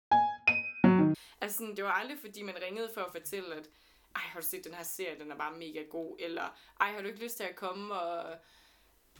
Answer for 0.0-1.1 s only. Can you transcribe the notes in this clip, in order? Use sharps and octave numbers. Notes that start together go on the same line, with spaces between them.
G#5
D#7
F#3
D#3